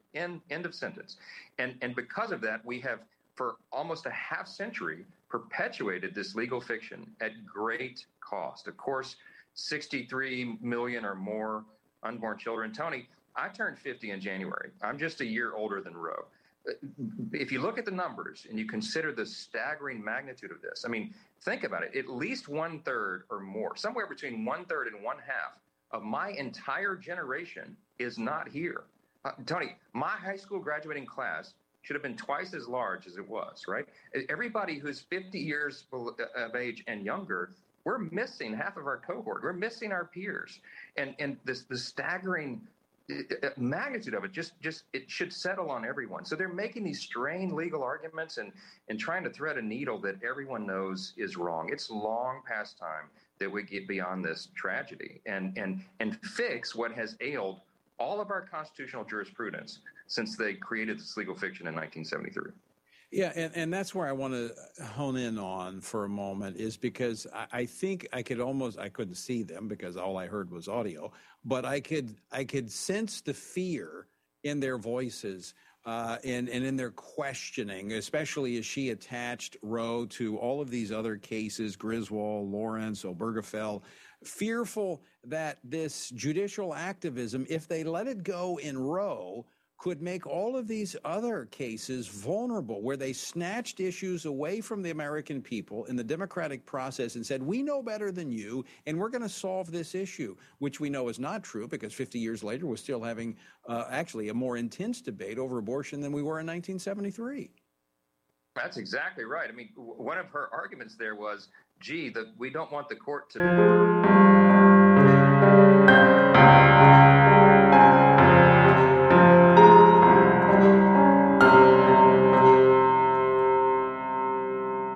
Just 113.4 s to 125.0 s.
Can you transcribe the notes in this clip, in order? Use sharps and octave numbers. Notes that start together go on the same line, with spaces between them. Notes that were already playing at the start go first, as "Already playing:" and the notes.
Already playing: F3 G#6
G#3
G2
G2
C#3
G3
C4 G6
C#2
C#3
G3
C4 G#5
F2
C3
F3
G#3 A#5
C2
G3
C#4
C3 F6
C3
C3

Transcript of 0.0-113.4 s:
End, end of sentence. And, and because of that, we have, for almost a half century, perpetuated this legal fiction at great cost. Of course, 63 million or more unborn children. Tony, I turned 50 in January. I'm just a year older than Roe. If you look at the numbers and you consider the staggering magnitude of this, I mean, think about it. At least one third or more, somewhere between one third and one half of my entire generation is not here. Uh, Tony, my high school graduating class should have been twice as large as it was, right? Everybody who's 50 years of age and younger, we're missing half of our cohort. We're missing our peers. And, and this, the staggering magnitude of it just just it should settle on everyone. So they're making these strained legal arguments and and trying to thread a needle that everyone knows is wrong. It's long past time that we get beyond this tragedy and and and fix what has ailed all of our constitutional jurisprudence since they created this legal fiction in 1973 yeah, and, and that's where I want to hone in on for a moment is because I, I, think I could almost I couldn't see them because all I heard was audio, but I could I could sense the fear in their voices uh, and and in their questioning, especially as she attached Roe to all of these other cases, Griswold, Lawrence, Obergefell, fearful that this judicial activism, if they let it go in Roe, could make all of these other cases vulnerable, where they snatched issues away from the American people in the democratic process and said, We know better than you, and we're going to solve this issue, which we know is not true because 50 years later, we're still having uh, actually a more intense debate over abortion than we were in 1973. That's exactly right. I mean, one of her arguments there was, gee, we don't want the court to